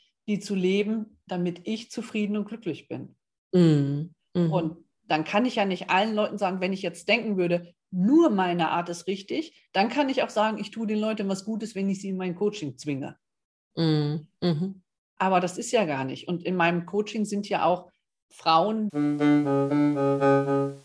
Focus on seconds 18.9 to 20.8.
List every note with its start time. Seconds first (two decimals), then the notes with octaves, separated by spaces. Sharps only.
18.94 D3
19.20 D3
19.45 C#3
19.70 D3
19.95 C#3
20.20 C#3
20.46 C#3